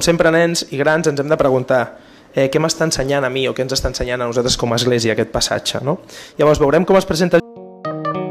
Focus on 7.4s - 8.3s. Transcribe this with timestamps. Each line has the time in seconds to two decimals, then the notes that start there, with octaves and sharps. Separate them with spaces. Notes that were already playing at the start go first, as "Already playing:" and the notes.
Already playing: A#3
7.56 F#3
7.85 D#3 D#5
8.05 D5
8.15 F#3